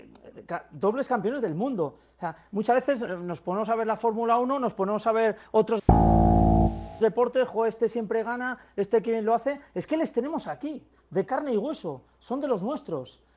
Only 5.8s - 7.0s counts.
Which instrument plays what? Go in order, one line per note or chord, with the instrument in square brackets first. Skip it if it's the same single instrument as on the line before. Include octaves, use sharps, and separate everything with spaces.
[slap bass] A1 F#2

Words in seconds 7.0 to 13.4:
deportes, jo, este siempre gana, este quien lo hace. Es que les tenemos aquí, de carne y hueso, son de los nuestros.